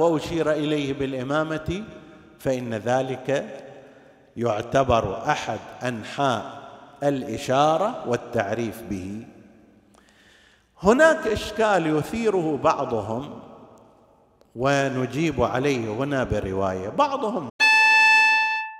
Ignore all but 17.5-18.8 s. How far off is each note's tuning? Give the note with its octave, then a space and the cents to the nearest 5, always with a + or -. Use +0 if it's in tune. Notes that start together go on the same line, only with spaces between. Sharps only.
A5 -5